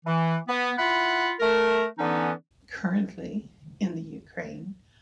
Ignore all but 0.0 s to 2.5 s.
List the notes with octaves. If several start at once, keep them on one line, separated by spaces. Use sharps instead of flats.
E3
B3
E4 F4 F#5 B5
A3 A#4
D3 E3 B3 C#4 D#4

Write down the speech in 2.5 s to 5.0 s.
currently in the Ukraine,